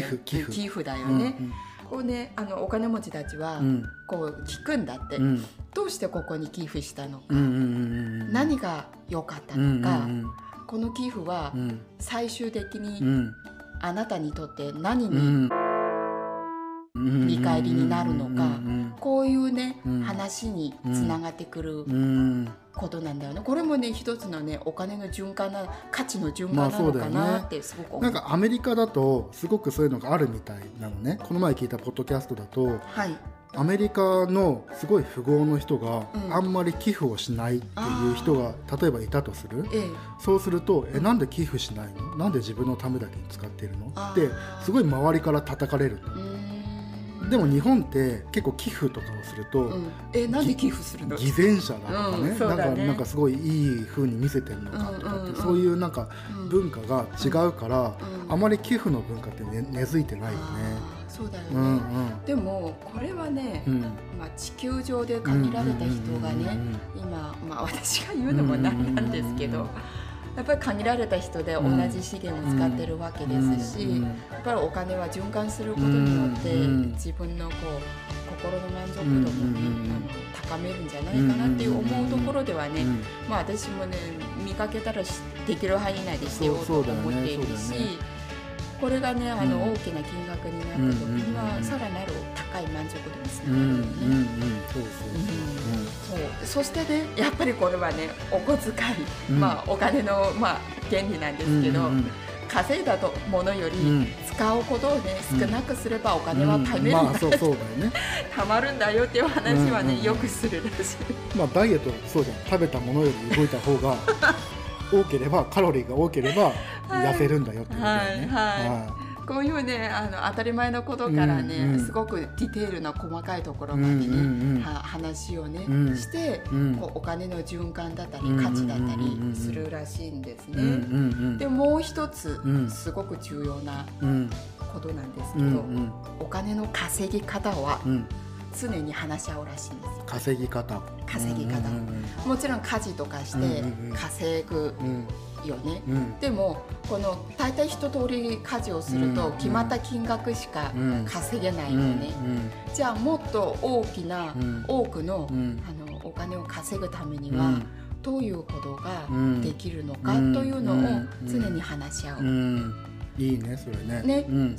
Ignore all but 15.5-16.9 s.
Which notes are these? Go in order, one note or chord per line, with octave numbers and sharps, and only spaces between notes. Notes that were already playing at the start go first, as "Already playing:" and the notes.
Already playing: A2 E3 A3 F4
E4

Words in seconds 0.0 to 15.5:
寄付寄付。寄付だよね、うんうんこうねあのお金持ちたちはうん。こう聞くんだって、うん。どうしてここに寄付したのか、何が良かったうんのか、うんこの寄付はうん。最終的うにん。あなたにとって何うんにう